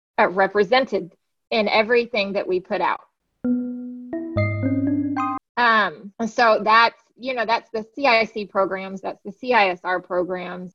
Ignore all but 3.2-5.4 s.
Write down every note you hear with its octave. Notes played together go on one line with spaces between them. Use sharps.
B3
E4
G#2 D#5 C7
C4 C#4
D4
G5 C6 D#6